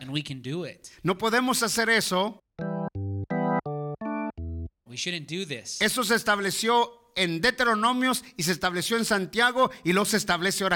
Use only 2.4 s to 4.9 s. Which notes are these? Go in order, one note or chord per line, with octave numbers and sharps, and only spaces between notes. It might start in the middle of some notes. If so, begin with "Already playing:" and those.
E3 G3
G2
E3 G3 B3
D3
A3 D4
E2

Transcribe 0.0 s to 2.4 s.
and we can do it. No podemos hacer eso.